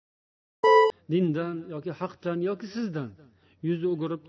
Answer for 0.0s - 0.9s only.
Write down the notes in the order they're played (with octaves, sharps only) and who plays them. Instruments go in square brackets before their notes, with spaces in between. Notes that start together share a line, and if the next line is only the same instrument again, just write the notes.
[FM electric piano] A4 C5 [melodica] B5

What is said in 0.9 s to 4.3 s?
dindan yoki haqdan yoki sizdan yuzni o'girib